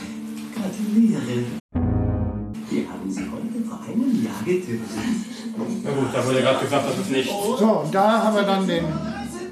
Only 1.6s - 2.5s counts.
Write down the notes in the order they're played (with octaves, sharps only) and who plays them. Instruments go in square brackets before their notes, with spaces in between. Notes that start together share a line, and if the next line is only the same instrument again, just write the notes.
[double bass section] A1 G#2 [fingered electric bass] F2 B3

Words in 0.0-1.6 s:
Gratuliere.